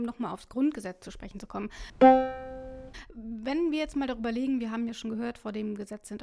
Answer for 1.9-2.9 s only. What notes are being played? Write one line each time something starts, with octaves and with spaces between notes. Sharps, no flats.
C4